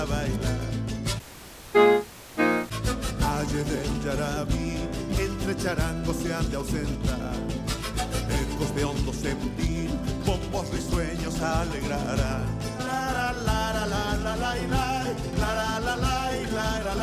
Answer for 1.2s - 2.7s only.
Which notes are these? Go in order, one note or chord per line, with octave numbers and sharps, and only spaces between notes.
A#2 G#3 F4 G#4
A#2 F3 A#3 D#4